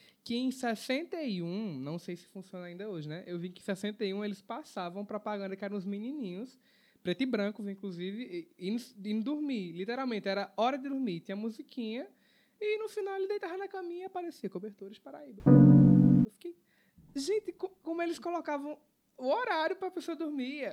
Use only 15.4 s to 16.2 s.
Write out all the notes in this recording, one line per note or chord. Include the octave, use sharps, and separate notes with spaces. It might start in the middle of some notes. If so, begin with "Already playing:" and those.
C#3 F#3 A#3 B3 D4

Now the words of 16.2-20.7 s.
Eu fiquei, Gente, co- como eles colocavam o horário pra pessoa dormir.